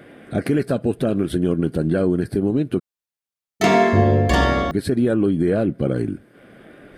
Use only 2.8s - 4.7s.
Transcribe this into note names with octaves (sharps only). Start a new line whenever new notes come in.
G3 A#3 C#4 F4 A4 E5
D2 G2
F1 C2 F#3 C#4 C#5 D5 A#5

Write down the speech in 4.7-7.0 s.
¿Qué sería lo ideal para él?